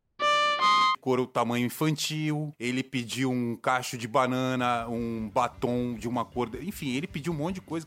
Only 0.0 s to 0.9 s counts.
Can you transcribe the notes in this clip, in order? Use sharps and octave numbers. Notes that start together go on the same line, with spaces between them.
D5
C6 D#6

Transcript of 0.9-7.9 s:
couro tamanho infantil. Ele pediu um cacho de banana, um batom de uma cor. Enfim, ele pediu um monte de coisa